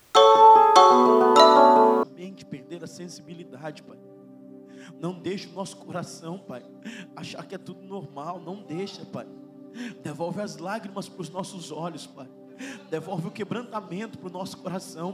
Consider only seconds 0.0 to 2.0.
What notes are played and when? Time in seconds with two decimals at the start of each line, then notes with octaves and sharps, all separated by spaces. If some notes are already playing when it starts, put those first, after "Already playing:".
0.15 A4 C#5 F#5 C#6 E6
0.35 A4
0.55 G#4
0.76 F#4 C#5 F#5 C#6 E6
0.90 B3
1.05 A3
1.21 B3
1.35 D4 E5 B5 E6
1.56 C#4
1.76 A3